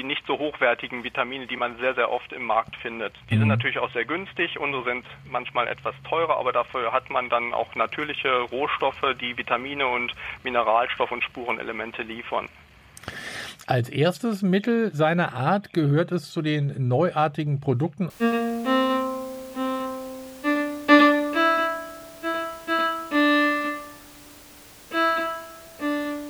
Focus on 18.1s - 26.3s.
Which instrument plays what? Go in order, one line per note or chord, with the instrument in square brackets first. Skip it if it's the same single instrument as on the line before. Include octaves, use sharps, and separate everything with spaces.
[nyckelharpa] A#3
C4
C4
D4
D4
E4
E4
E4
D4
E4
D4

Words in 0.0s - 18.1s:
nicht so hochwertigen Vitamine, die man sehr, sehr oft im Markt findet. Die mhm. sind natürlich auch sehr günstig, unsere sind manchmal etwas teurer, aber dafür hat man dann auch natürliche Rohstoffe, die Vitamine und Mineralstoff- und Spurenelemente liefern. Als erstes Mittel seiner Art gehört es zu den neuartigen Produkten